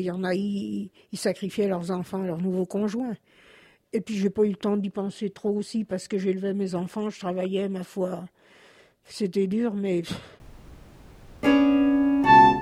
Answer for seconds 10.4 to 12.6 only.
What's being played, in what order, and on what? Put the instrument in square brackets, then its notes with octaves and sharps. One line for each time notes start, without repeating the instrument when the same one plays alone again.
[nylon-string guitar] B3 C#4 D4
[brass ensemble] C#2 B2 A5 [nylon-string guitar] F#4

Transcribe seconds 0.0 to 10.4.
Il y en a, ils, sacrifiaient leurs enfants, leurs nouveaux conjoints. Et puis, j'ai pas eu le temps d'y penser trop aussi, parce que j'élevais mes enfants, je travaillais, ma foi. C'était dur, mais